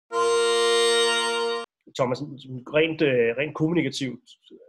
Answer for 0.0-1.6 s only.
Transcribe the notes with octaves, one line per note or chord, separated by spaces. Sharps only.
A#3 F4 A#4